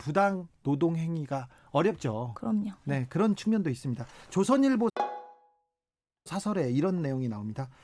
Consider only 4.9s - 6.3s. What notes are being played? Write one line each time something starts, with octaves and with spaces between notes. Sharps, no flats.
B4 G#5